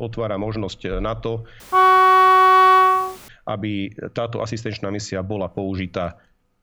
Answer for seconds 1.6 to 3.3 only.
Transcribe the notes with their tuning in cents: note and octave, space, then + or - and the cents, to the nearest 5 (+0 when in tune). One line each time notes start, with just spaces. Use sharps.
F#4 +20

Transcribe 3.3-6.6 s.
aby táto asistenčná misia bola použitá